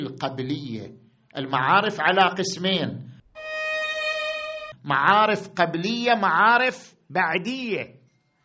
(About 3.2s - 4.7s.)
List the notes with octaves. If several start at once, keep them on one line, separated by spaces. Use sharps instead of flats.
D#5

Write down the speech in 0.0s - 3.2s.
القبلية. المعارف على قسمين.